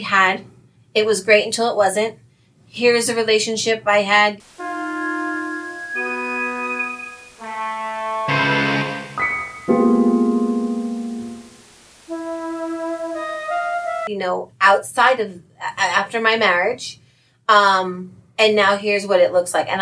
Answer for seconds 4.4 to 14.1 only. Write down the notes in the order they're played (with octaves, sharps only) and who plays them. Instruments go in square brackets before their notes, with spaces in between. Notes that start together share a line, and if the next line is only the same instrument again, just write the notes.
[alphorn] D#4 [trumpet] F4 [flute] G#6
[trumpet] B3 [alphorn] F#4 [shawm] D#6
[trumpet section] A3
[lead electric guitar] C#2 C#3 [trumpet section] A4 B4 [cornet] C5
[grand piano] D#6 B6 C#7
G#3 A#3 B3 F4 G4 G#4
[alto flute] E4
D#5
F5
E5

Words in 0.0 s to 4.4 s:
had. It was great until it wasn't. Here's a relationship I had,